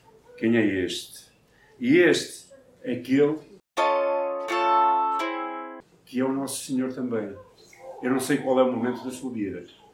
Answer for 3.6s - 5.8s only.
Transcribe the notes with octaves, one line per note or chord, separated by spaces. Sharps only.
C#4 F4 A4 C#5 D#5
A3 C#4 F4 A4
C4 E4 G#4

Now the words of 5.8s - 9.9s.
que é o nosso Senhor também. Eu não sei qual é o momento da sua vida,